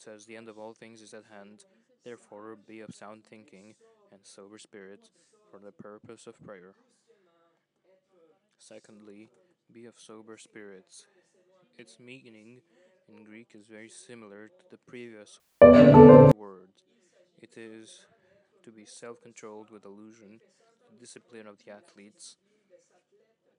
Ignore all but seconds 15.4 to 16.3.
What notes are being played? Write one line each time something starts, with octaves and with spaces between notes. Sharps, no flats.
E2 D5
D3 C4
E2 A4
D3 C4 C5